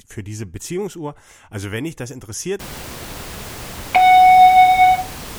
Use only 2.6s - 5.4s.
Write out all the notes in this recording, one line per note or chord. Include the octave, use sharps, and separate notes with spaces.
F#5